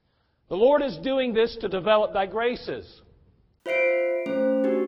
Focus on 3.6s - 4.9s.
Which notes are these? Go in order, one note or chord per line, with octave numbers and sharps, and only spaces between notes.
F4 C5 E5 C7 D7
A3 C#4 C5
D4 F#4 G4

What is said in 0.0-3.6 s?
the Lord is doing this to develop thy graces.